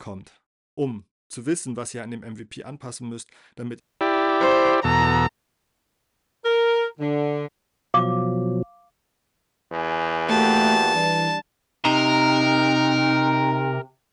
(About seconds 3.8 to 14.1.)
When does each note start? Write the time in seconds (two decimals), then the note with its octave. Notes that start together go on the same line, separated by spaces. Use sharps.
4.01 E4 G4 D5
4.41 C5
4.84 E2 B2 A4 A#5
6.44 A#4
6.99 D3
7.94 B2 F3 F#3 F5 D6
9.72 E2 G#5
10.29 A3 A#3 F#4 G4 A5
10.92 E3 G3 D4
11.85 C3 D#4 A#4